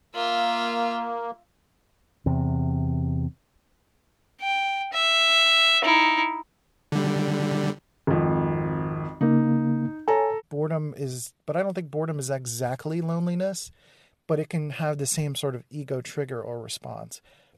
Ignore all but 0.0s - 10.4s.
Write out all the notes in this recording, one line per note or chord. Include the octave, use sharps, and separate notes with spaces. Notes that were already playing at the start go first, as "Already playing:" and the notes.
A#3 F4 E5
E2 C3
G5
E5
D#4 E4
D3 G3
G#1 F2
C#3 A#3 D#4
A4 C#5 G#5 A#5